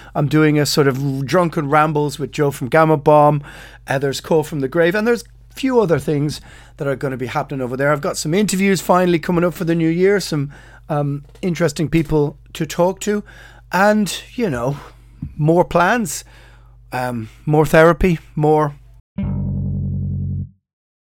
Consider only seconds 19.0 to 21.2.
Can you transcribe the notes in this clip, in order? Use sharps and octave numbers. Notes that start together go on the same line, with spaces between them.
F#1 G3